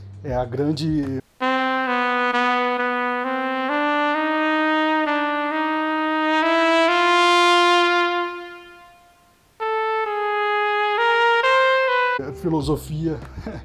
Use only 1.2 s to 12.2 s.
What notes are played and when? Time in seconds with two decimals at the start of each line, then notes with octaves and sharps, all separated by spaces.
1.42 C4
1.87 B3
2.33 B3
2.78 B3
3.24 C4
3.69 D4
4.15 D#4
5.06 D4
5.51 D#4
6.43 E4
6.88 F4
9.61 A4
10.06 G#4
10.98 A#4
11.43 C5
11.88 B4